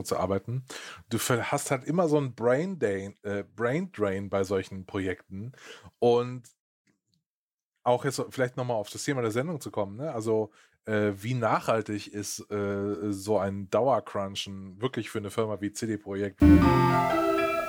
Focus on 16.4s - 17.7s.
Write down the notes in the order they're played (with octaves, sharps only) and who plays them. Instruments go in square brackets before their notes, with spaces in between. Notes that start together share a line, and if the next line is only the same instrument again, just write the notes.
[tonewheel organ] E2 F3 D4 [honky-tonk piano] G2
[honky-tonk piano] C3 F3 [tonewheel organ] A5
[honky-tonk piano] E5 F5
[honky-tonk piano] E4 G4 [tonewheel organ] E5 E6
[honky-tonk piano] G#6 D7 E7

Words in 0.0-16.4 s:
zu arbeiten. Du hast halt immer so ein Brain äh, Brain Drain bei solchen Projekten und auch jetzt vielleicht nochmal auf das Thema der Sendung zu kommen, ne? Also äh, wie nachhaltig ist äh, so ein Dauercrunchen wirklich für eine Firma wie CD Projekt